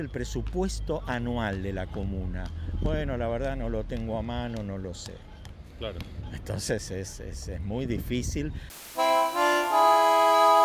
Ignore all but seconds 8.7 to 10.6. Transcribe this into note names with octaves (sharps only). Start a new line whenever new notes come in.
C4 E4
D4 F4
E4 G#4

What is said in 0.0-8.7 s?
el presupuesto anual de la comuna? Bueno, la verdad no lo tengo a mano, no lo sé. Claro. Entonces es, es, muy difícil